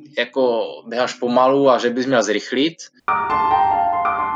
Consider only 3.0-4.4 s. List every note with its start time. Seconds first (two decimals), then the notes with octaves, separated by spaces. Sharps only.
3.08 A#5 D6
3.30 A5 C6
3.51 G5 A#5
3.71 F5 A5
3.93 C6
4.05 D6
4.18 A5 C6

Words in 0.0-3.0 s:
jako běháš pomalu a že bys měl zrychlit,